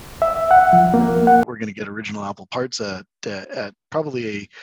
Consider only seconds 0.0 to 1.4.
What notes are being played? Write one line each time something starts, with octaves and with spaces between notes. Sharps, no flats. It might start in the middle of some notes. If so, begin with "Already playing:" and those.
E5
F#5
F3
A#3
F#5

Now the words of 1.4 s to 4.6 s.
we're going to get original Apple parts at at probably a